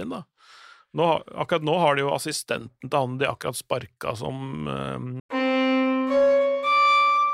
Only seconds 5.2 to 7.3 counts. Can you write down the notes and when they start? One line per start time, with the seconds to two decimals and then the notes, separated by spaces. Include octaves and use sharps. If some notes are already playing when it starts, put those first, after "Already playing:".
5.31 C4
6.08 C#5
6.64 D6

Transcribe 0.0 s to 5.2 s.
inn, da? Nå, akkurat nå har de jo assistenten til han de akkurat sparka som uh,